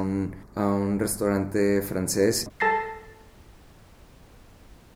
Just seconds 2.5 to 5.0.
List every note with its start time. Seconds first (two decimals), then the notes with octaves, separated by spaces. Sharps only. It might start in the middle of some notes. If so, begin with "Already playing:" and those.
2.60 A4 A5 A6 A#6 C7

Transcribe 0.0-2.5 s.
un, a un restaurante francés,